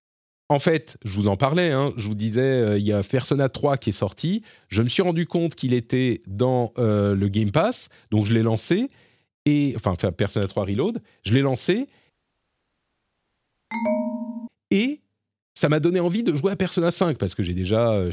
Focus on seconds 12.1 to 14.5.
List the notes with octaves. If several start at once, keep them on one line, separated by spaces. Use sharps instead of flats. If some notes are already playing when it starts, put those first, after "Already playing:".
A3 A#3
B3 D#5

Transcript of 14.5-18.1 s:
et ça m'a donné envie de jouer à Persona 5 parce que j'ai déjà, euh, je